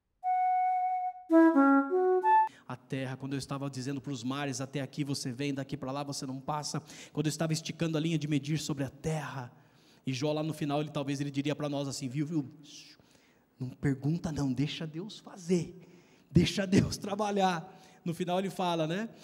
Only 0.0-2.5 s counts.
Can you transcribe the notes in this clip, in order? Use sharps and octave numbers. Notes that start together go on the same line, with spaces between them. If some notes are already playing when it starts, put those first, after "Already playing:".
F#5
E4
C#4
F#4
A5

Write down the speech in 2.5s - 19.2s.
a terra, quando eu estava dizendo para os mares, até aqui você vem, daqui para lá você não passa, quando eu estava esticando a linha de medir sobre a terra. E Jó lá no final, ele talvez ele diria para nós assim, viu, viu? Não pergunta não, deixa Deus fazer. Deixa Deus trabalhar no final ele fala, né?